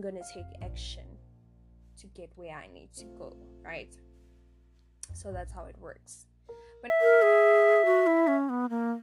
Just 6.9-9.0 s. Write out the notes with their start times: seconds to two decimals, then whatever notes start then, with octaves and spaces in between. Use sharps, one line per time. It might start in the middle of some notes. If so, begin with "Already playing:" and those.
Already playing: E5
7.01 A#4
7.22 G#4
7.85 F#4
8.07 E4
8.27 C#4
8.49 B3
8.69 A#3